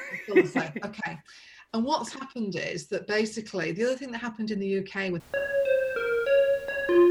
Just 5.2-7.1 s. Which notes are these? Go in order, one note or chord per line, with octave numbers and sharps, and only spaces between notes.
C#5
C5
A#4
C#5
C#5
F4